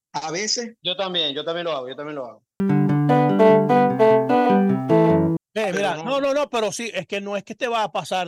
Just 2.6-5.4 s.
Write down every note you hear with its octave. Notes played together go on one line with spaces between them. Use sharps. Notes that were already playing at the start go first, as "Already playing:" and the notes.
Already playing: G3
D3
D3
B3 D4
G3
A3
D3
G3 B3
C3
A3
C3
B3 D4
G3
C3
E3 A3
F#2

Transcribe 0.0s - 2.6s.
A veces. Yo también, yo también lo hago, yo también lo hago.